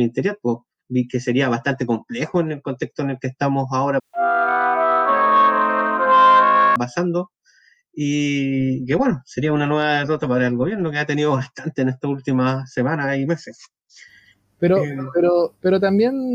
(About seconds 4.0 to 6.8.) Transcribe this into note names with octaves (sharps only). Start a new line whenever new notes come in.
B3 E4 G4 F5
F#5
E5
A3 C4 D#4 C#5
C5
G#3 C4 F4 C5
C#5